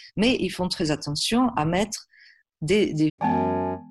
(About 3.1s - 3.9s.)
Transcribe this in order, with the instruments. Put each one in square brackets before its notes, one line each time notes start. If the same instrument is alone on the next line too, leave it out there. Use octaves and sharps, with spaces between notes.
[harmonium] F#2 [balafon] E3 G#3 B3 [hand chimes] G#5 A5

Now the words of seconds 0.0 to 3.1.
mais ils font très attention à mettre des, des,